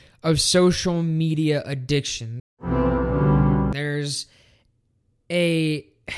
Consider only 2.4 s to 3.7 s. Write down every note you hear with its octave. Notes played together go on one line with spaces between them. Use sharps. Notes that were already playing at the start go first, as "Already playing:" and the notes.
B1 F2 C3 E3 B3 C4
C2 F2 B2 D3 G3 C#4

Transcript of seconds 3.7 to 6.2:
There's a,